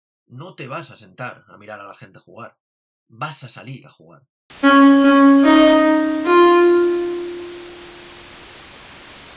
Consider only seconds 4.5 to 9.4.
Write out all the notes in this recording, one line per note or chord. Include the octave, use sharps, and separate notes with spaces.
C#4
C#4
D#4
F4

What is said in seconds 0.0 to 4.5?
no te vas a sentar a mirar a la gente jugar. Vas a salir a jugar.